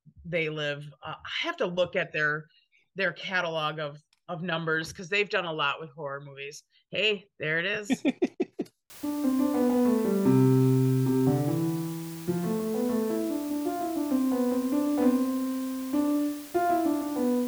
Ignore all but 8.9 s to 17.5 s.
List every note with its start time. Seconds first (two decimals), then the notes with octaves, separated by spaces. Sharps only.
9.03 D4
9.24 C4
9.39 D4
9.54 B3
9.69 B3
9.85 A3
10.04 G3
10.25 C3
11.06 C3
11.27 D3
11.47 E3
12.28 F3
12.44 A3
12.59 A3
12.74 B3
12.89 A3
13.10 E4
13.30 D4
13.50 D4
13.65 F4
13.80 E4
13.96 D4
14.11 C4
14.31 B3
14.51 C4
14.72 D4
14.98 B3
15.02 C4
15.93 D4
16.54 F4
16.69 E4
16.85 D4
17.01 D4
17.16 B3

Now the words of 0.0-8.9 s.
They Live. Uh, I have to look at their their catalog of of numbers because they've done a lot with horror movies. Hey, there it is.